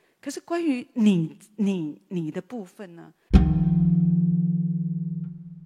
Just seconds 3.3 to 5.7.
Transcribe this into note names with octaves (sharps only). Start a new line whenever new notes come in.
D#3 F3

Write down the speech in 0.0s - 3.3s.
可是关于你、你、你的部分呢？